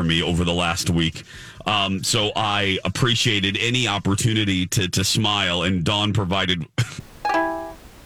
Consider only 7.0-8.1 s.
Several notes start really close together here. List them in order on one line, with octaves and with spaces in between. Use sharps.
G#5 G4 E4